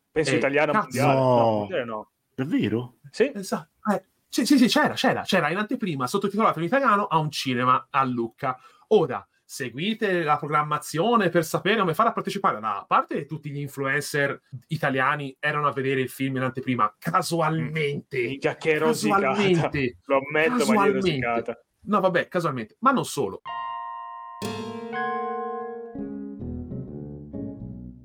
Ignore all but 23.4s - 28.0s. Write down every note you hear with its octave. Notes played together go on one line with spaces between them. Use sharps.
F5 A#5 C6
A3 A#3
F#5 C6 G#6
G#3 C#4
E1 E2 B2
C3 F#3 G#3
D2
B1 A2 G#3 C#4
B1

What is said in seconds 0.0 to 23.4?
Penso Eh, italiano cazzo. mondiale. No. No, mondiale no. Davvero? Sì. Esatto. Eh, sì, sì, sì, c'era, c'era, c'era in anteprima sottotitolato in italiano a un cinema a Lucca. Ora, seguite la programmazione per sapere come fare a partecipare. No, a parte tutti gli influencer italiani erano a vedere il film in anteprima, casualmente. Minchia, che. Casualmente. Lo ammetto, ma Casualmente. rosicata. No, vabbè, casualmente, ma non solo.